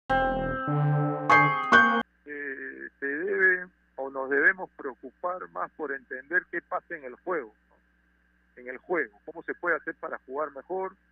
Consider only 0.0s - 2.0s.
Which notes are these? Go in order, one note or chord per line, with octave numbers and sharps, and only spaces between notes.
E1 C4
D3
G#4 C#6 G6 C7
A#3 C#6 F#6 G6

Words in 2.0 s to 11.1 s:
eh, se debe o nos debemos preocupar más por entender qué pasa en el juego, en el juego, cómo se puede hacer para jugar mejor,